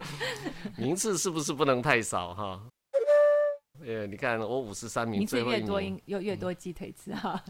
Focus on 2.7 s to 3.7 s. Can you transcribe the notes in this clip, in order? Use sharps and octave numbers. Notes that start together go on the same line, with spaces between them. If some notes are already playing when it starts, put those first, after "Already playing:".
C#5
A#4
D5